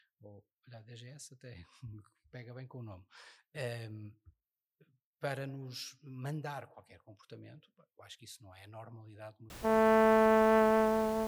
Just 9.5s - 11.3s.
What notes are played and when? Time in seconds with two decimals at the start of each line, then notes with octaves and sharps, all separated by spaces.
9.65 A3